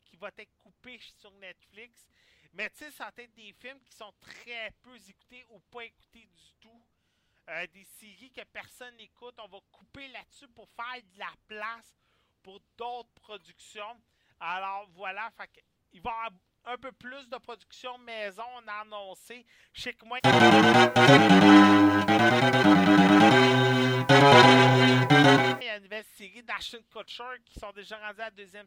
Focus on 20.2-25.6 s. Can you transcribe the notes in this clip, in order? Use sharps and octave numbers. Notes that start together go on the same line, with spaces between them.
B2
A#2
A2
G#2
A2
A#2
A#2
C3
G#2
F#2
G2
G#2
A2
A#2
B2
B2
G2
F#2
G2
F#2
G2
G#2
B2
C3
C#3
A#2
B2
C#3
C3
B2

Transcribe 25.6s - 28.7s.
il y a une nouvelle série d'Ashton Kutcher qui sont déjà rendus à la deuxième